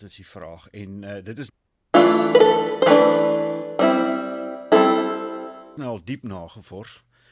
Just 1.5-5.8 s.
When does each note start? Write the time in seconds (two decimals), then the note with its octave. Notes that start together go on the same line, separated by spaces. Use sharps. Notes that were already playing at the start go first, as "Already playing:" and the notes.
1.94 E3 A3 D4 F4
2.35 B4
2.40 A4
2.82 C5
2.86 E3 A3 D4 B4
3.79 G3 C4 E4
4.72 G3 C4 E4 A4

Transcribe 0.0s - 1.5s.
is die vraag. En uh, dit is